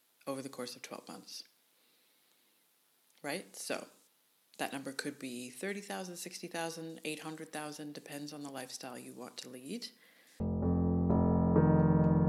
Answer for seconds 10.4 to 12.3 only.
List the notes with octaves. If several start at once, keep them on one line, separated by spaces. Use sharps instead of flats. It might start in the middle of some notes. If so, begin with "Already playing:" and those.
Already playing: F1
F2
F1
D#3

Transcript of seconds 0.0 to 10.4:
over the course of 12 months? Right? So, That number could be 30,000, 60,000, 800,000, depends on the lifestyle you want to lead.